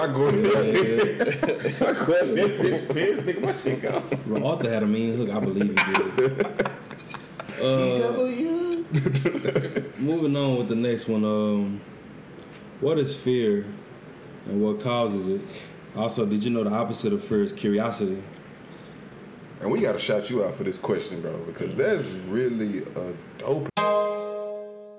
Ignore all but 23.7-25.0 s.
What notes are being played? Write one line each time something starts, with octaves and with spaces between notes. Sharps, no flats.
G#3 G#4 C5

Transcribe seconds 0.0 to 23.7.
I go in there. I go in there, bitch, piss, nigga. My shit gone. Bro, Arthur had a mean hook. I believe he did. Uh, moving on with the next one. Um, what is fear, and what causes it? Also, did you know the opposite of fear is curiosity? And we gotta shout you out for this question, bro, because that's really a dope